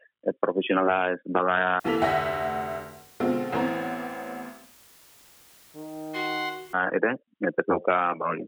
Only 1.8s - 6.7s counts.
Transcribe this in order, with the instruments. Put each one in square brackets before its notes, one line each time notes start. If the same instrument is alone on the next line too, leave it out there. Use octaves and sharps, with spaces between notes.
[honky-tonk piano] C2 E3 A#3 A4 B6 F7
F1 D2 E5 F#5 G#5 A#6
B2 D3 G#3 C4 F4
A1 E3 B3 C4 A#5
[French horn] D#3
[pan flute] F#4 [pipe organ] F#5 C6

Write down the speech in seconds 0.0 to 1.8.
e, profesionala ez bada